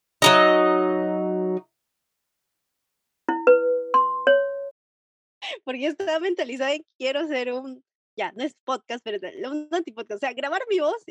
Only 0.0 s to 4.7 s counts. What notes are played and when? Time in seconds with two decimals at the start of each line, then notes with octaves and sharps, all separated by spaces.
0.22 F#3 D#4 D#5
3.29 E4
3.47 B4
3.94 C6
4.27 C#5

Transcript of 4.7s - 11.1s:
porque estaba mentalizada en quiero hacer un, ya, no es podcast, pero un antipodcast, o sea, grabar mi voz